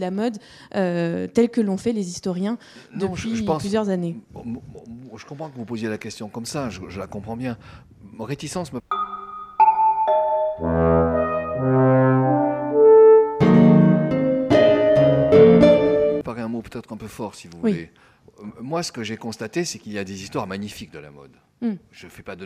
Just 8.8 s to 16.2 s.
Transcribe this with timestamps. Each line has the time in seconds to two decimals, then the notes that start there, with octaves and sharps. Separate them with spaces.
8.91 D#6
9.60 A5
10.08 D#5
10.61 E2
11.13 D#5
11.58 C3
12.28 D4
12.73 A4
13.40 D#3 F#3 G#3 A#3
14.11 C4
14.50 D4 E4 G#4 A#4 D5 D#5
14.96 D2 C#3 D#5
15.32 F3 G#3 A#3 D4 A4
15.61 D4 D5